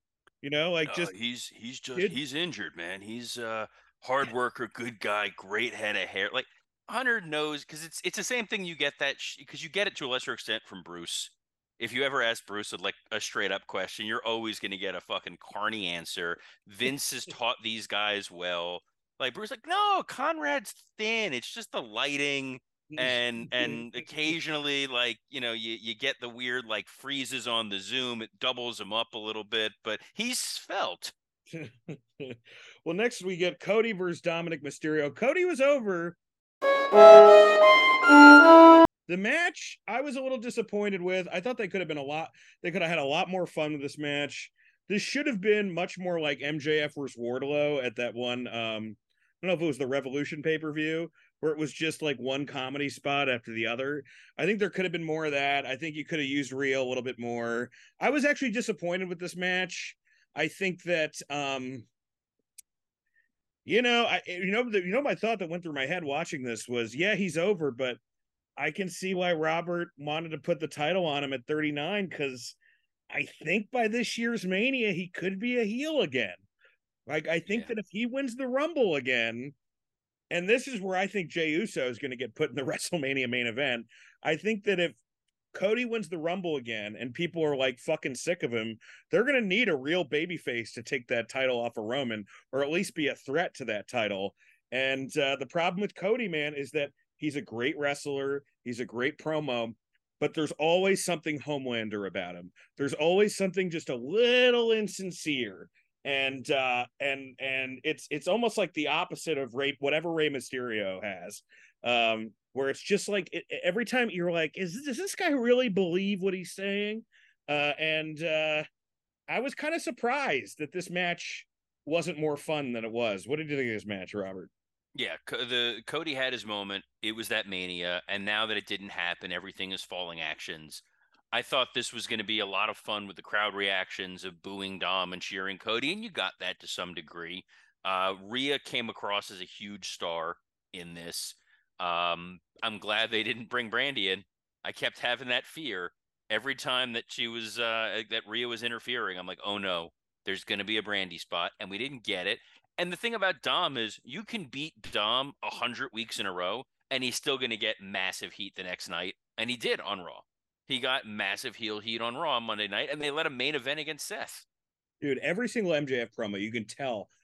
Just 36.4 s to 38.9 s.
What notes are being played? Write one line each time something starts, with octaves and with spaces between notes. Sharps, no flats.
C#5
G#3 E5
D#5
C6
D4 F6
E4